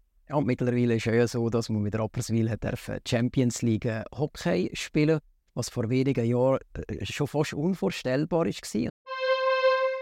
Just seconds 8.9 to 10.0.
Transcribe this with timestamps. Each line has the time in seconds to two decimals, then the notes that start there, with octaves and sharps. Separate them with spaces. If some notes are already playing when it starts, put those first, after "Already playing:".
9.05 C5 C6
9.43 C5 C6